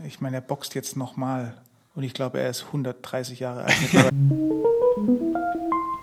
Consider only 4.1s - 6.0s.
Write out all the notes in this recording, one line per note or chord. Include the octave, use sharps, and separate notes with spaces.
C#3
D#4
A4
A#4
B4
G#3
B3
E4
F5
E4
C6